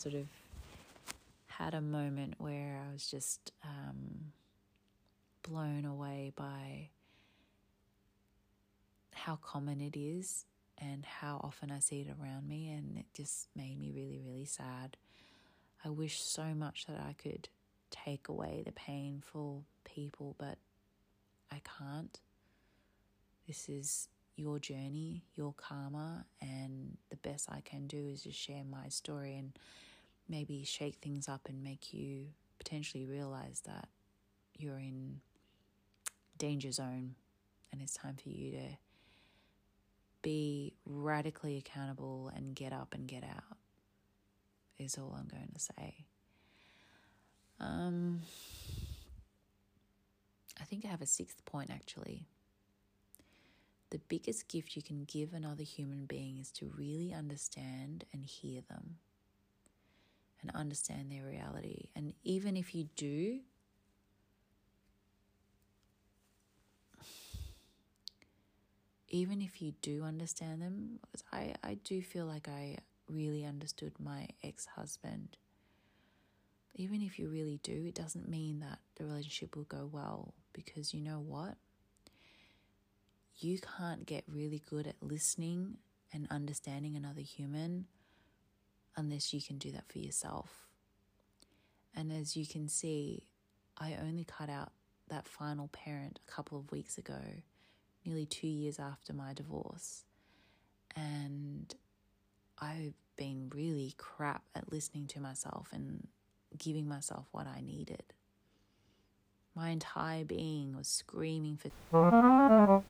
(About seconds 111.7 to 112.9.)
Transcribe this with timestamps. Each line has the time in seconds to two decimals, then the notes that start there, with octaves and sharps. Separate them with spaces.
111.93 E3
112.02 F3
112.11 A#3
112.21 B3
112.30 C4
112.39 C#4
112.48 A3
112.58 G#3
112.67 G3